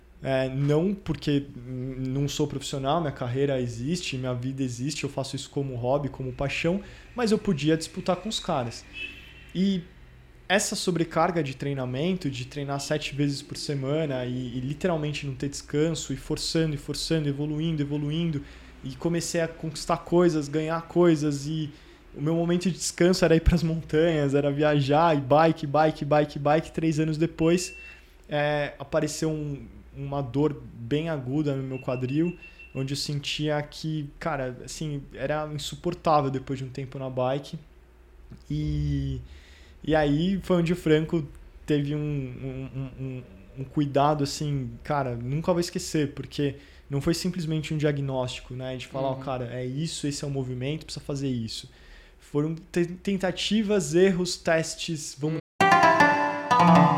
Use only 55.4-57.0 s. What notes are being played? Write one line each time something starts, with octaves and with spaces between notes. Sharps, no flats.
G4
F4
E4
D4
B3
F3
E3
D3